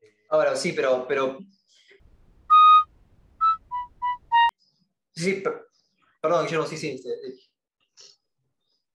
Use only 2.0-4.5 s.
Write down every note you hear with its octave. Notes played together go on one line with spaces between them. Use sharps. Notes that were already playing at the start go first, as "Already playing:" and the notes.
D#6
E6
B5
B5
A#5